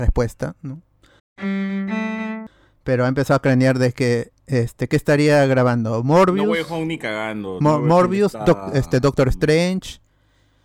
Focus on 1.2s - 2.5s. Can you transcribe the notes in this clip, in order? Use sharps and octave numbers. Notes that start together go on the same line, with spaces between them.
G3
A3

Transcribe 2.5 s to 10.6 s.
Pero ha empezado a cranear de que, este, ¿qué estaría grabando? Morbius, No Way Home ni cagando. Mo- No Morbius, Doc- este, Doctor Strange.